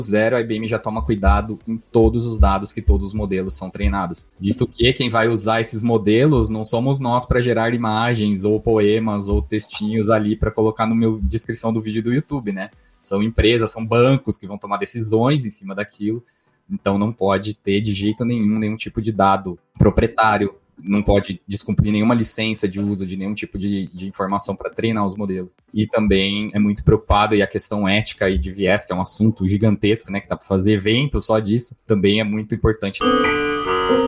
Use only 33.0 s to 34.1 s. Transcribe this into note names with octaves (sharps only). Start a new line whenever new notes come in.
D3 B3 C4 D6 D#6 G7
B6 D7
F#2 D6 D#6
C4 A#4 C5